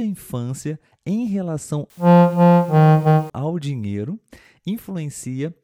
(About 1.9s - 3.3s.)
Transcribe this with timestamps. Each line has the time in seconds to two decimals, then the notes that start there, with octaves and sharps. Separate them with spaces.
2.00 F3
2.35 F3
2.71 D#3
3.05 D#3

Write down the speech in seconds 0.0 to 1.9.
a infância em relação